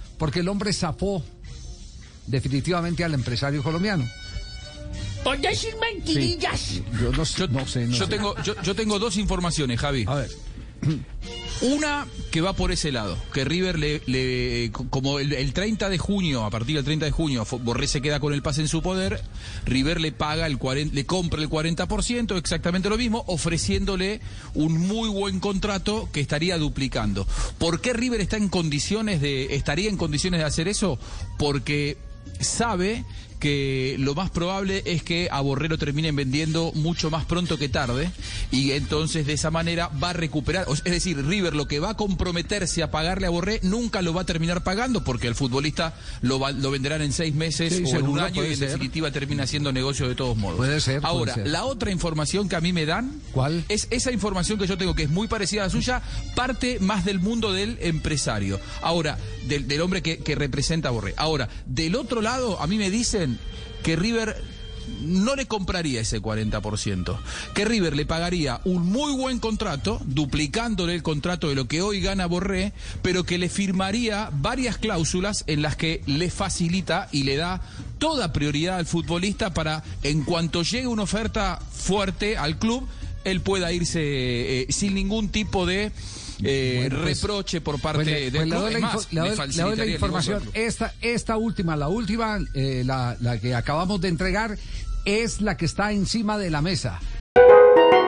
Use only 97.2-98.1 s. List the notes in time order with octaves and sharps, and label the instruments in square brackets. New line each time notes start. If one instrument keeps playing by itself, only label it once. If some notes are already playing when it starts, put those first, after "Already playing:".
[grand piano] B4 [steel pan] F#5 G5
[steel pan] G#4 C5 D#5
E4 A#5
F#4 F#5 C6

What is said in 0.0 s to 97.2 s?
porque el hombre zafó definitivamente al empresario colombiano. Por decir mentirillas. Yo no, Yo, no sé, no yo sé. tengo, yo, yo tengo dos informaciones, Javi. A ver. Una que va por ese lado, que River le, como el, el 30 de junio, a partir del 30 de junio, Borré se queda con el pase en su poder, River le paga el 40, le compra el 40%, exactamente lo mismo, ofreciéndole un muy buen contrato que estaría duplicando. ¿Por qué River está en condiciones de, estaría en condiciones de hacer eso? Porque sabe que lo más probable es que a Borré lo terminen vendiendo mucho más pronto que tarde y entonces de esa manera va a recuperar, es decir, River lo que va a comprometerse a pagarle a Borré nunca lo va a terminar pagando porque el futbolista lo, va- lo venderán en seis meses Sí, o en un año y en ser. definitiva termina siendo negocio de todos modos. Puede ser, puede Ahora, ser. la otra información que a mí me dan ¿Cuál? es esa información que yo tengo que es muy parecida a la suya, parte más del mundo del empresario. Ahora, del, del hombre que, que representa a Borré. Ahora, del otro lado, a mí me dicen que River no le compraría ese 40%. Que River le pagaría un muy buen contrato, duplicándole el contrato de lo que hoy gana Borré, pero que le firmaría varias cláusulas en las que le facilita y le da toda prioridad al futbolista para, en cuanto llegue una oferta fuerte al club, él pueda irse eh, sin ningún tipo de eh, Bueno, pues, reproche por parte Pues del pues club. más, le doy- le le doy la información. Esta, esta última, la última, eh, la, la que acabamos de entregar, es la que está encima de la mesa